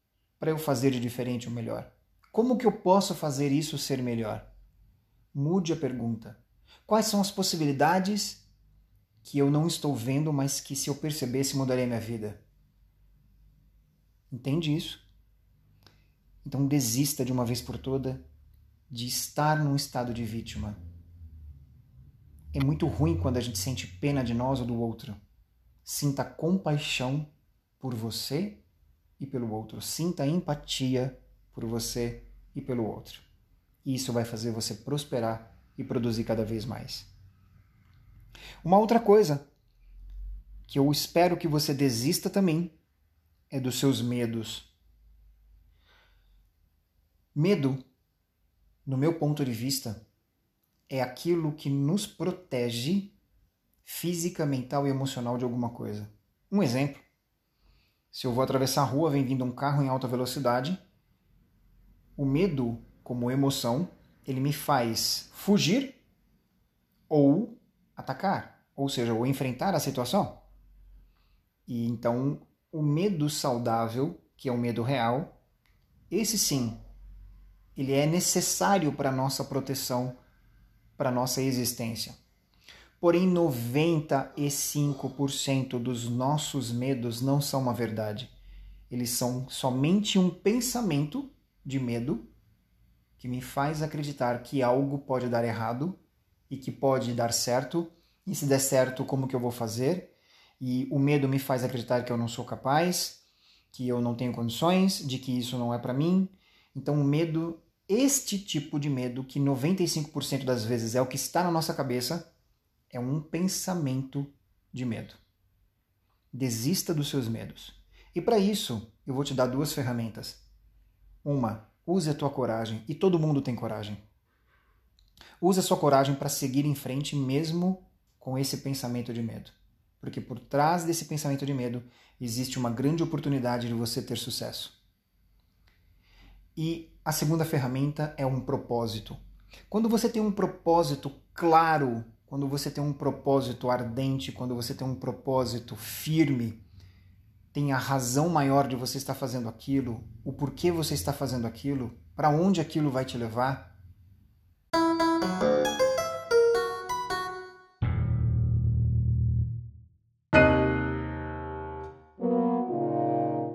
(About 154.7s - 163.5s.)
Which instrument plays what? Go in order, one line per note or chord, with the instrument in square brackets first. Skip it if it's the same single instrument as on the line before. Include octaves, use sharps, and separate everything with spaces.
[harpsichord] E4
E4
F#3
D2
G#5
C5
E5
A#4
F#4
B5
F#4
[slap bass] D#1 F2 A2
[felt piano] D#2 C3 D#5 F#6 C7 D#7
[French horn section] F#3 A#3 B3
A#2 C#3 D#4 F4